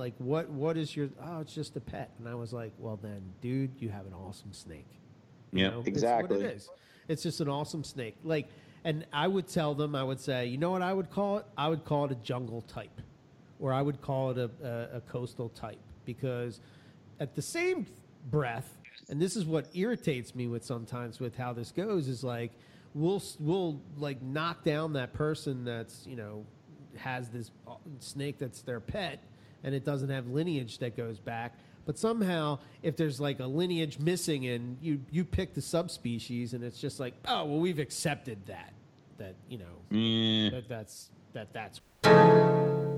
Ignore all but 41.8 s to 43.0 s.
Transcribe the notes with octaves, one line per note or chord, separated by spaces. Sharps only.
C#3 E3 F3 A3 C#4 D#4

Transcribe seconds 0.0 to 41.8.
Like, what? What is your? Oh, it's just a pet." And I was like, "Well, then, dude, you have an awesome snake. You Yeah. know, It's Exactly. what it is. It's just an awesome snake. Like, and I would tell them, I would say, you know what I would call it? I would call it a jungle type, or I would call it a, a, a coastal type, because at the same breath, and this is what irritates me with sometimes with how this goes, is like we'll we'll like knock down that person that's you know has this uh, snake that's their pet, and it doesn't have lineage that goes back. But somehow, if there's like a lineage missing, and you you pick the subspecies, and it's just like, oh well, we've accepted that that you know Yeah. that that's that that's